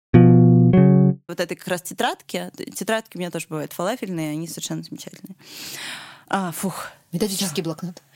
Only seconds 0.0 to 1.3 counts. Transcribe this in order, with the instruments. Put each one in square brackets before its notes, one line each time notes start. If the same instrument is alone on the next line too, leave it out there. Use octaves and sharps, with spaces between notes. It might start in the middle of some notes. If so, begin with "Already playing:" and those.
[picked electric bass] B2 F3
C#3 F#3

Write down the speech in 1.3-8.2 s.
вот этой как раз тетрадки, тетрадки у меня тоже бывают фалафельные, они совершенно замечательные. А, фух. Методический блокнот.